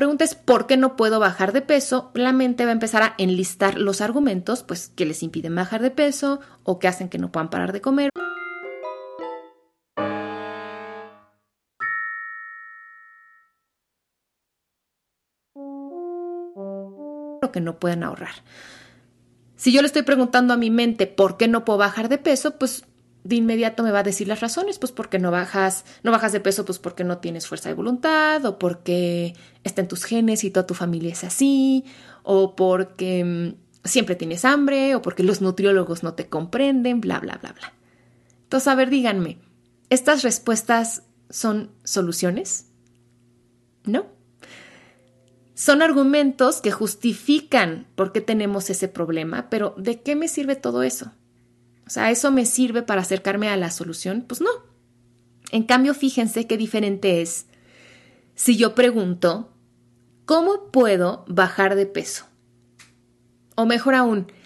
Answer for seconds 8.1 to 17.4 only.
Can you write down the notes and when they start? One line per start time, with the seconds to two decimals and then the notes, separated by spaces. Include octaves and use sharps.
8.16 F4 F#4 F5 D#6 F6
8.37 C7
8.63 G4 C5
8.83 D#5 B5
9.19 E4 B4 A5
9.97 G#2 G#3 A3 D5
11.80 E6 A6 A#6 C#7
15.56 C#4
15.91 F4
16.56 G3
16.98 D4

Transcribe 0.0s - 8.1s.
pregunta es ¿por qué no puedo bajar de peso? La mente va a empezar a enlistar los argumentos pues que les impiden bajar de peso o que hacen que no puedan parar de comer